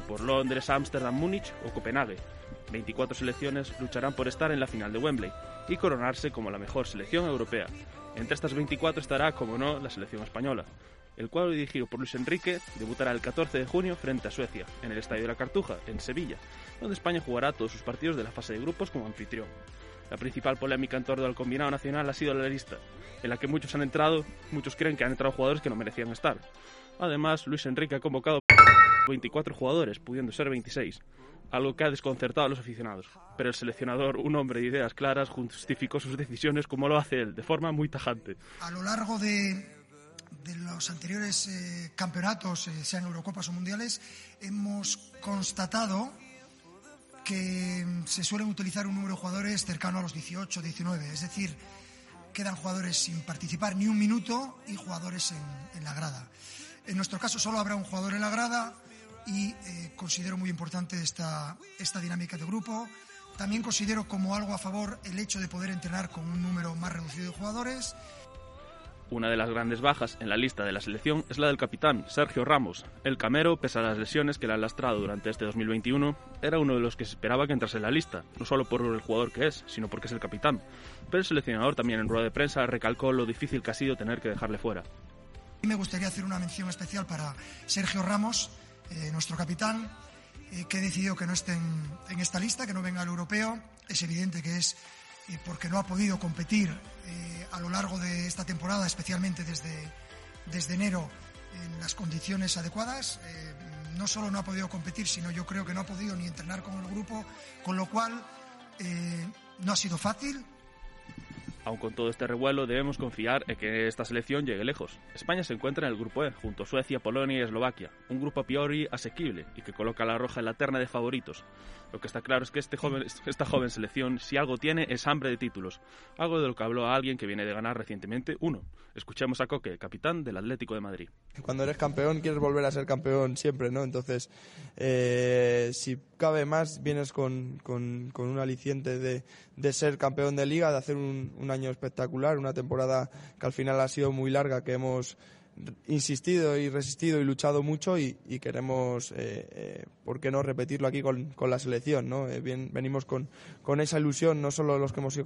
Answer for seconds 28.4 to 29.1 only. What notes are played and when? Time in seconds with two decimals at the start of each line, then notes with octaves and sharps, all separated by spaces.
28.50 C#7
28.58 E6
28.67 A#6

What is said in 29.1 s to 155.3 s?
24 jugadores, pudiendo ser 26, algo que ha desconcertado a los aficionados. Pero el seleccionador, un hombre de ideas claras, justificó sus decisiones como lo hace él, de forma muy tajante. A lo largo de, los anteriores eh, campeonatos, eh, sean Eurocopas o Mundiales, hemos constatado que mm, se suelen utilizar un número de jugadores cercano a los 18, 19. Es decir, quedan jugadores sin participar ni un minuto y jugadores en la grada. En nuestro caso solo habrá un jugador en la grada y eh, considero muy importante esta, esta dinámica de grupo. También considero como algo a favor el hecho de poder entrenar con un número más reducido de jugadores. Una de las grandes bajas en la lista de la selección es la del capitán, Sergio Ramos. El camero, pese a las lesiones que le han lastrado durante este 2021, era uno de los que se esperaba que entrase en la lista, no solo por el jugador que es, sino porque es el capitán. Pero el seleccionador también en rueda de prensa recalcó lo difícil que ha sido tener que dejarle fuera. Me gustaría hacer una mención especial para Sergio Ramos, eh, nuestro capitán, eh, que ha decidido que no esté en, esta lista, que no venga al europeo. Es evidente que es eh, porque no ha podido competir eh, a lo largo de esta temporada, especialmente desde, desde enero, en las condiciones adecuadas. No solo no ha podido competir, sino yo creo que no ha podido ni entrenar con el grupo, con lo cual No ha sido fácil, Aun con todo este revuelo, debemos confiar en que esta selección llegue lejos. España se encuentra en el grupo E, junto a Suecia, Polonia y Eslovaquia, un grupo a priori asequible y que coloca a la roja en la terna de favoritos. Lo que está claro es que este joven, esta joven selección, si algo tiene, es hambre de títulos, algo de lo que habló a alguien que viene de ganar recientemente uno. Escuchemos a Coque, capitán del Atlético de Madrid. Cuando eres campeón quieres volver a ser campeón siempre, ¿no? Entonces, eh, si cabe más, vienes con, con- con un aliciente de, de ser campeón de liga, de hacer un, un año espectacular, una temporada que al final ha sido muy larga, que hemos insistido y resistido y luchado mucho y, queremos, eh, eh, ¿por qué no repetirlo aquí con, con la selección? ¿no? Eh, bien, venimos con, con esa ilusión, no solo los que hemos sido